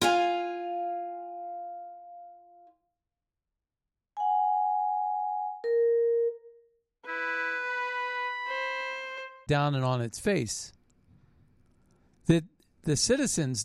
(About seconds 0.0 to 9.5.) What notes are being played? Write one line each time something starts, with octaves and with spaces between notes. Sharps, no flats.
F4 F5 G#5
F#5 G#5
A#4
E4 B4
B5
C5